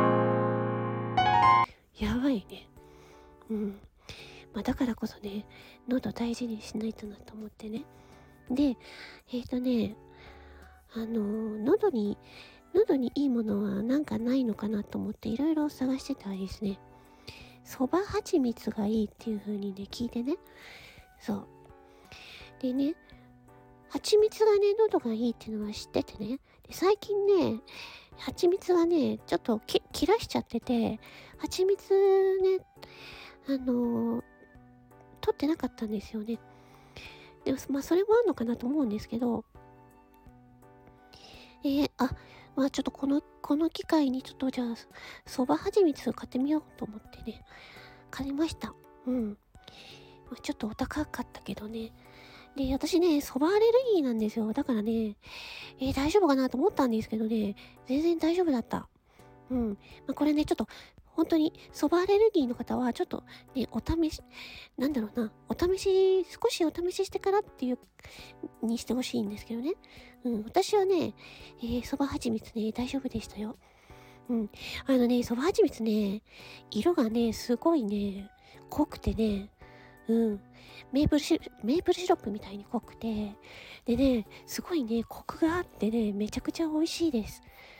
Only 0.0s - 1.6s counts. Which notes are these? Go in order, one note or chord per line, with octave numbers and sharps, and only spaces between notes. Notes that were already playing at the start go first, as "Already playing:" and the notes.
Already playing: A#2 F3 G#3 C4 C#6
F#5
G#5
A#5
C6